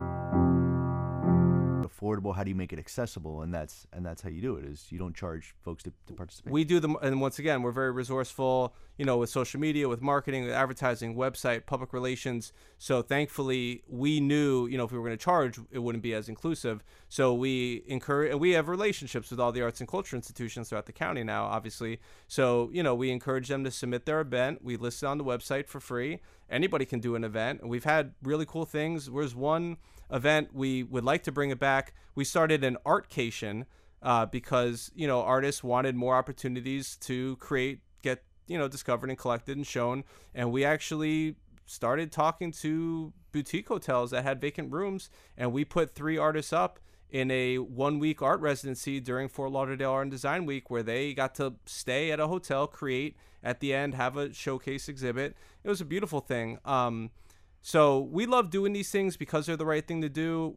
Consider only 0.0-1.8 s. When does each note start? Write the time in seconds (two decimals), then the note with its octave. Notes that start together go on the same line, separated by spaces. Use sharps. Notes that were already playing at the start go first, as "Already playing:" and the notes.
Already playing: F2 C3
0.32 F2 C3 F3
1.23 F2 C3 F3